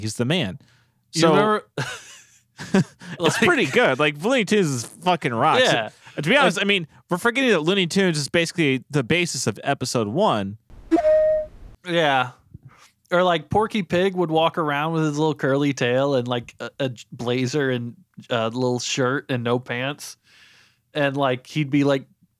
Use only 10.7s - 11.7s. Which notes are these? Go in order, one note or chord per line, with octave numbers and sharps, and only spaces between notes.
E4
F5
D#5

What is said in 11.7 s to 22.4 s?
Yeah. Or like Porky Pig would walk around with his little curly tail and like a, a blazer and a little shirt and no pants. And like he'd be like,